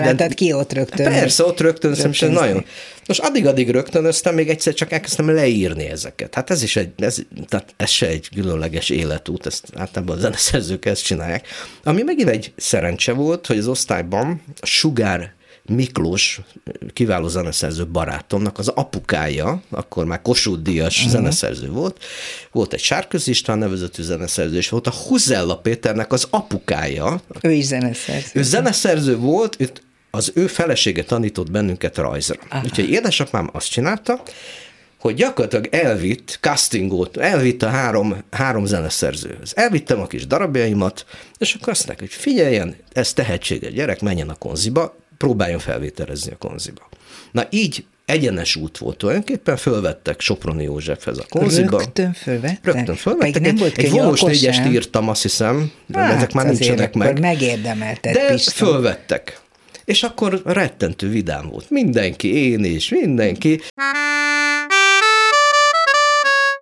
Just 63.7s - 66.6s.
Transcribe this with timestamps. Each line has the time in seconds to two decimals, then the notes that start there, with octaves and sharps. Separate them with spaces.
63.79 C#4
63.94 D4
64.71 G4
65.01 A4
65.32 D5
65.53 D5
65.74 E5
65.87 C#5
65.94 D5
66.24 C#5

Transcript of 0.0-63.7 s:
találtad ki ott rögtön. Persze, ott rögtön, rögtön nagyon. Most addig-addig rögtönöztem, még egyszer csak elkezdtem leírni ezeket. Hát ez is egy, ez, tehát ez se egy különleges életút, ezt általában a zeneszerzők ezt csinálják. Ami megint egy szerencse volt, hogy az osztályban Sugár Miklós, kiváló zeneszerző barátomnak az apukája, akkor már Kossuth Díjas uh-huh. zeneszerző volt, volt egy Sárközi István nevezetű zeneszerző, és volt a Huzella Péternek az apukája. Ő is zeneszerző. Ő zeneszerző volt, őt, az ő felesége tanított bennünket rajzra. Aha. Úgyhogy édesapám azt csinálta, hogy gyakorlatilag elvitt castingot, elvitt a három, három zeneszerzőhöz. Elvittem a kis darabjaimat, és akkor azt neki, hogy figyeljen, ez tehetséges gyerek, menjen a konziba, próbáljon felvételezni a konziba. Na így egyenes út volt tulajdonképpen, fölvettek Soproni Józsefhez a konziba. Rögtön fölvettek? Rögtön fölvettek. nem volt egy vonós négyest írtam, azt hiszem, de hát, ezek már nincsenek meg. megérdemelted, De Pista. fölvettek. És akkor rettentő vidám volt. Mindenki, én is, mindenki.